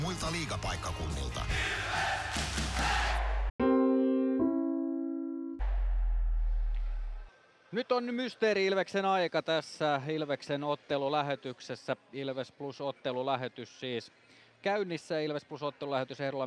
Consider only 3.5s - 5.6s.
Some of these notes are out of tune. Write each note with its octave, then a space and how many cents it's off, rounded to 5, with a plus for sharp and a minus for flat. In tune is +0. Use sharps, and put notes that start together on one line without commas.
C4 +5 G4 -15 A#4 +0
C#4 -35 E4 +0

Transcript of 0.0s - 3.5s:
muilta liigapaikkakunnilta.